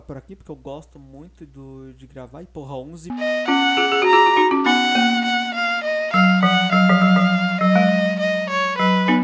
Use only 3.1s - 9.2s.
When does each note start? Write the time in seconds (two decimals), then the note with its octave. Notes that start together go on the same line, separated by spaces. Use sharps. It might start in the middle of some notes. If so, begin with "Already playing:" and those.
Already playing: B3
3.19 D#5
3.48 C#4 F4 F#5
3.77 F4 G#4
3.92 G#4
4.02 F#4 A#5
4.13 F4 G#4
4.26 F4
4.36 D#4 F#4
4.51 C#4 F4
4.66 B3 D#4 F#5
4.95 A#3
5.25 F#5
5.55 F5
5.84 D#5
6.13 F#3 F5
6.43 F3 F#5
6.72 F#3 F5
6.90 F3
7.02 F#3
7.16 F3
7.61 F#3 D#5
7.76 G#3
8.20 D#5
8.50 C#5
8.79 F#3 B4
9.08 B3 D#4